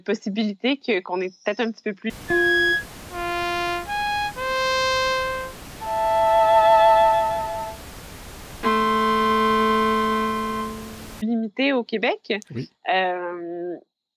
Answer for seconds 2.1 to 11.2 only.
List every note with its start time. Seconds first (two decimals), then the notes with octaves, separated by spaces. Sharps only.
2.30 F4 G#6
3.13 F4
3.88 G#5
4.39 C5
5.86 E5 A5
8.63 A3 C6